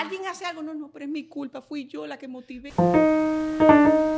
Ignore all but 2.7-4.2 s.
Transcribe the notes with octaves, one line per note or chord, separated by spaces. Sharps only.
F3
D#4
D#4
D4
D#4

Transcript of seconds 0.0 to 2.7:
alguien hace algo, no, no, pero es mi culpa, fui yo la que motivé.